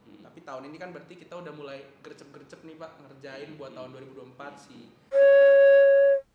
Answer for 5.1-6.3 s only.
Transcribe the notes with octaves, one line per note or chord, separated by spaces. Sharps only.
C#5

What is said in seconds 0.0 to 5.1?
Hmm. Tapi tahun ini kan berarti kita udah mulai gercep-gercep nih Pak ngerjain buat Hmm. tahun 2024 si